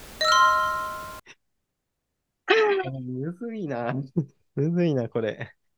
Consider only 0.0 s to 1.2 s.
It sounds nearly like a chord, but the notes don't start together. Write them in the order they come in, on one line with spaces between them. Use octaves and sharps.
D#5 E6 F6 C6